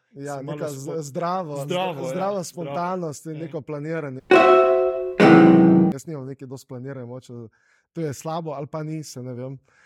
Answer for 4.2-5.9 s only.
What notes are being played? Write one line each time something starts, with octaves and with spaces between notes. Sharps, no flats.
F#4 C5 E5
F#2 C3 D#3 E3 G#3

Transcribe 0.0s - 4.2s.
ja, neka spo- zdravo, Zdravo, ja, zdrava zdravo. spontanost in Ja. neko planiranje.